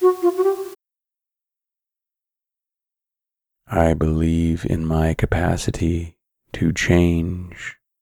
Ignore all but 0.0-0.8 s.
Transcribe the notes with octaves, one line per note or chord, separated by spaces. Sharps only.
F#4
F4
F#4
G4